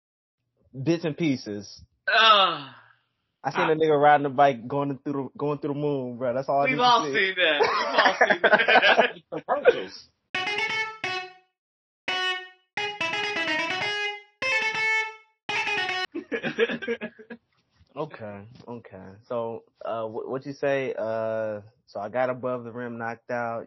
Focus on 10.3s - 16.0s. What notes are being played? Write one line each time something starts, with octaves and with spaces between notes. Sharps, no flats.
F#4
G#4
A4
A4
F#4
F#4
G#4
E4
G#4
G#4
E4
D#4
E4
F#4
G#4
C5
A4
A4
A4
G#4
A4
G#4
F#4
F#4